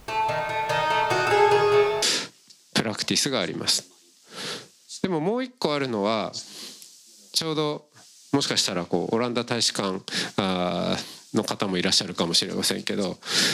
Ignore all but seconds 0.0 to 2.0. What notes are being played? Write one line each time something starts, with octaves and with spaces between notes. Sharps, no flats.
A3
D#3
A3
D#3 D#4
A3
D#3 F#4
A4
A3 G#4
D#3 G#4
F#3 A3